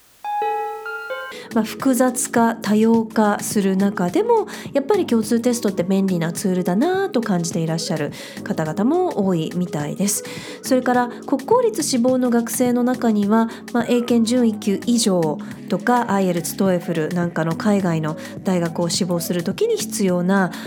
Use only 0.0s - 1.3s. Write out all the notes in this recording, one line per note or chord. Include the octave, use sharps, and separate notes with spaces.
G#5
A4
F6
C5